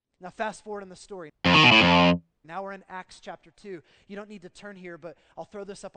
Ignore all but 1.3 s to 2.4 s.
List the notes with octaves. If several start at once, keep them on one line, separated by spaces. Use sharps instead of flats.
F2
D#3
B2
A2
F2